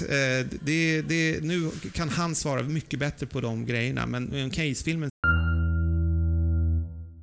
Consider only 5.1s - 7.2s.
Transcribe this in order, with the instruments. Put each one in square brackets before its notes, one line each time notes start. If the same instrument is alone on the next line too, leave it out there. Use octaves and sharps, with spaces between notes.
[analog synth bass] E2 [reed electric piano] F6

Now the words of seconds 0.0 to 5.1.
Eh, det, det, nu kan han svara mycket bättre på de grejerna, men, men Case-filmen